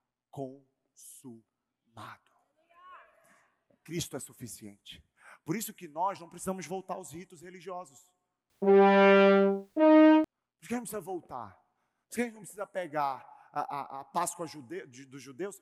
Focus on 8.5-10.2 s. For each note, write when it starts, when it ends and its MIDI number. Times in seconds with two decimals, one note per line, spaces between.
8.64 9.55 55
9.77 10.17 63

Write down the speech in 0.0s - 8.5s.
consumado. Cristo é suficiente. Por isso que nós não precisamos voltar aos ritos religiosos.